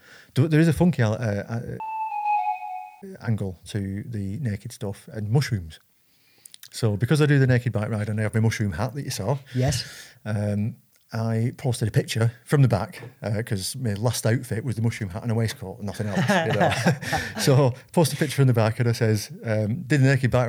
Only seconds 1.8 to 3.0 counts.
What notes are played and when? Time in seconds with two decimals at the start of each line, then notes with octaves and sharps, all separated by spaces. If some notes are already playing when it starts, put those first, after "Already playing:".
Already playing: A5
2.10 G#5
2.24 G#5
2.37 F#5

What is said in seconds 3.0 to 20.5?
angle to the naked stuff and mushrooms. So because I do the naked bike ride and I have my mushroom hat that you saw, yes um, I posted a picture from the back because my last outfit was the mushroom hat and a waistcoat and nothing else. You know? so posted a picture from the back and I says, um, did the naked bike